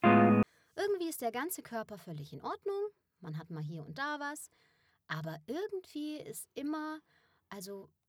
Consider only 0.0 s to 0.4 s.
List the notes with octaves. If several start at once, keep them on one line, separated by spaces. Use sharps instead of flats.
A2 G#3 B3 F4